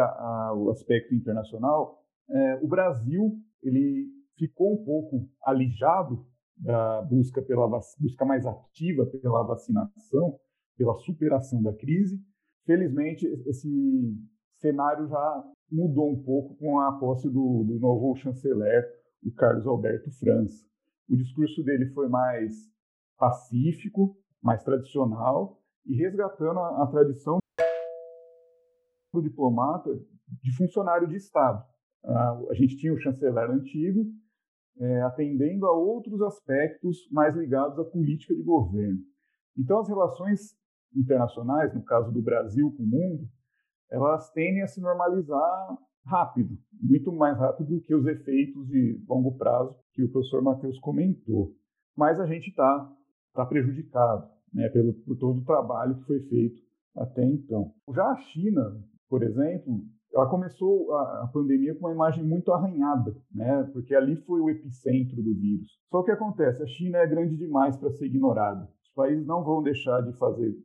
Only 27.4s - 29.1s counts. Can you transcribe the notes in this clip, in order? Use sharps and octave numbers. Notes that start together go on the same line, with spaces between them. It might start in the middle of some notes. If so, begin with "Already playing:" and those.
B4 E5